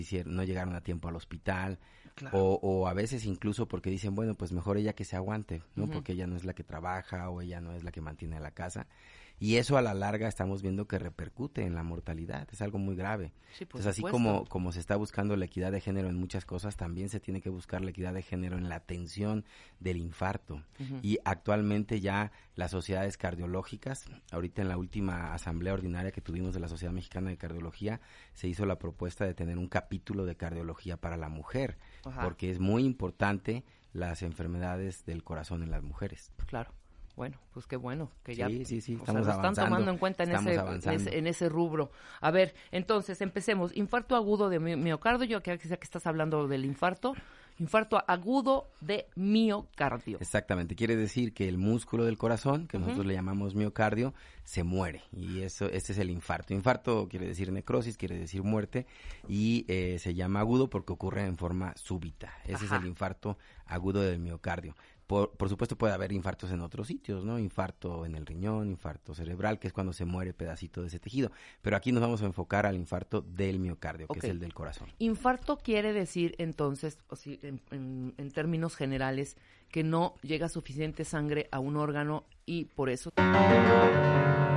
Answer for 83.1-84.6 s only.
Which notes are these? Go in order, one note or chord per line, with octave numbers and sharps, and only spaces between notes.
F#2 F#3
G2 G3
A#2 A#3
A#2 A#3
F#2 F#3
D3
D3
C#3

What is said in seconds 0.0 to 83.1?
hicieron, no llegaron a tiempo al hospital, o, o a veces incluso porque dicen, bueno, pues mejor ella que se aguante, ¿no? Porque ella no es la que trabaja o ella no es la que mantiene la casa. Y eso a la larga estamos viendo que repercute en la mortalidad, es algo muy grave. Sí, Entonces, así como, como se está buscando la equidad de género en muchas cosas, también se tiene que buscar la equidad de género en la atención del infarto. Y actualmente ya las sociedades cardiológicas, ahorita en la última asamblea ordinaria que tuvimos de la Sociedad Mexicana de Cardiología, se hizo la propuesta de tener un capítulo de cardiología para la mujer, Ajá. porque es muy importante las enfermedades del corazón en las mujeres. Claro. Bueno, pues qué bueno que ya Sí, sí, sí, sea, estamos están tomando en cuenta en ese, en ese en ese rubro. A ver, entonces empecemos. Infarto agudo de mi- miocardio, yo que sé que estás hablando del infarto. Infarto agudo de miocardio. Exactamente, quiere decir que el músculo del corazón, que nosotros le llamamos miocardio, se muere y eso ese es el infarto. Infarto quiere decir necrosis, quiere decir muerte y eh, se llama agudo porque ocurre en forma súbita. Ese Ajá. es el infarto agudo del miocardio. Por, por supuesto puede haber infartos en otros sitios, ¿no? Infarto en el riñón, infarto cerebral, que es cuando se muere pedacito de ese tejido. Pero aquí nos vamos a enfocar al infarto del miocardio, que es el del corazón. Infarto quiere decir entonces, o sí, en, en- en términos generales, que no llega suficiente sangre a un órgano y por eso